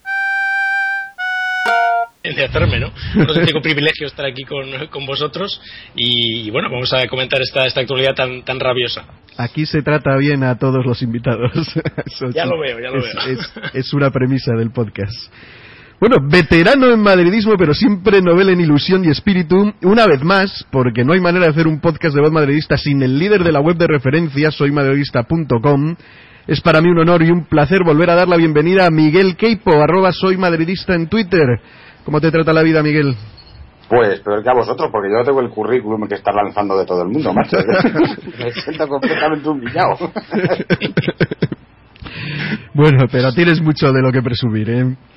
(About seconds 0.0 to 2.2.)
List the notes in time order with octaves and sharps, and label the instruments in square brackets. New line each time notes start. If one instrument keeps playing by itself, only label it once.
[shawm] G5
F#5
[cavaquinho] A#4 F5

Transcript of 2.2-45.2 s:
hacerme, ¿no? Un auténtico privilegio estar aquí con, vosotros y, bueno, vamos a comentar esta, esta actualidad tan, tan rabiosa. Aquí se trata bien a todos los invitados. ya lo veo, ya lo veo. es una premisa del podcast. Bueno, veterano en madridismo, pero siempre novela en ilusión y espíritu. Una vez más, porque no hay manera de hacer un podcast de voz madridista sin el líder de la web de referencia, soymadridista.com. Es para mí un honor y un placer volver a dar la bienvenida a Miguel Keipo, arroba soy madridista en Twitter. ¿Cómo te trata la vida, Miguel? Pues peor que a vosotros, porque yo tengo el currículum que está lanzando de todo el mundo, macho. Me siento completamente humillado. bueno, pero tienes mucho de lo que presumir, ¿eh?